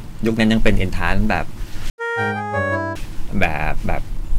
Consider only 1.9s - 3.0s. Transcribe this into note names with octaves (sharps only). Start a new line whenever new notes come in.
A#4
G#2 G5
G#4
G2 C#5
E4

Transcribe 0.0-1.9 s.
ยุคนั้นยังเป็นเอนทานแบบ